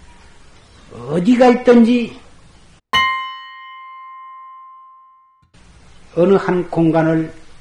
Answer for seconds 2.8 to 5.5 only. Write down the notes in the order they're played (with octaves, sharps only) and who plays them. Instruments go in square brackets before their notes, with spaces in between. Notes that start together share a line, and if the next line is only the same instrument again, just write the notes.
[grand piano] C6 A#6 C7 F#7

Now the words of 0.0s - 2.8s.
어디가 있든지